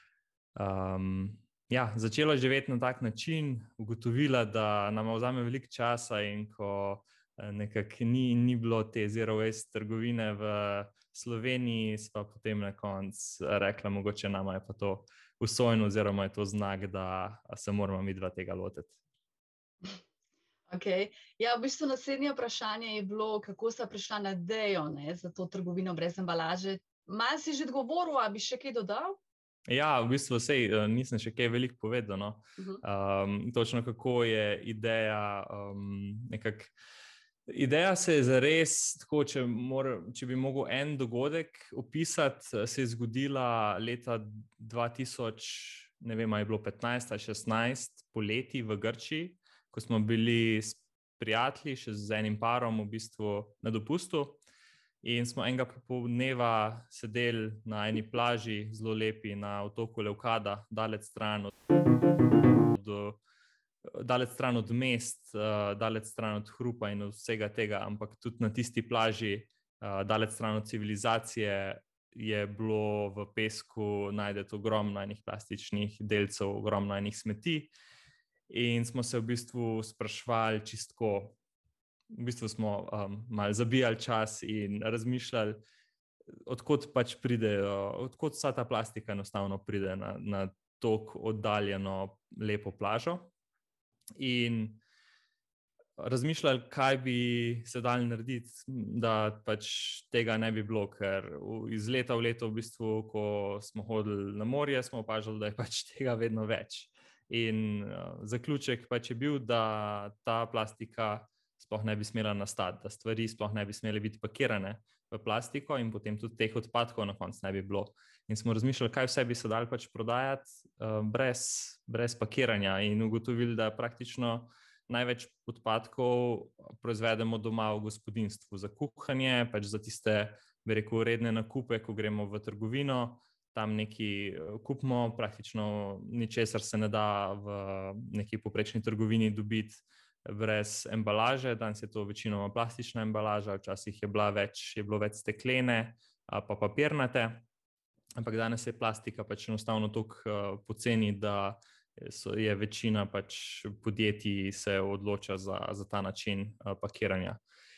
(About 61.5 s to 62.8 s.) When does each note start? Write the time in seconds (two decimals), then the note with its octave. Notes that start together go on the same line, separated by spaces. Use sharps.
61.69 D3 F3
61.85 B2 D#3
62.02 D3 F3
62.19 B2 D#3
62.31 A#2 D3
62.43 G#2 B2
62.50 D#3
62.56 A#2 D3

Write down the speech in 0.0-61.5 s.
Um, ja, začela živeti na tak način, ugotovila, da nam vzame veliko časa, in ko nekako ni, ni bilo te zero waste trgovine v Sloveniji, pa potem na koncu rekla, mogoče nama je pa to usvojeno, oziroma je to znak, da se moramo mi dva tega lotiti. Okay. Ja, v bistvu naslednje vprašanje je bilo, kako sta prišla na idejo za to trgovino brez embalaže. Malo si že odgovoril, ali bi še kaj dodal? Ja, v bistvu sej, nisem še kaj veliko povedal. No. Uh -huh. um, točno kako je ideja um, nekako. Ideja se je zares, tako, če, mora, če bi mogel en dogodek opisati, se je zgodila leta 2000, ne vem, ali je bilo 15 ali 16, poleti v Grčiji, ko smo bili s prijatelji, še z enim parom, v bistvu na dopustu. In smo enega popoldneva sedeli na eni plaži, zelo lepi, na otoku Leukada, daleč stran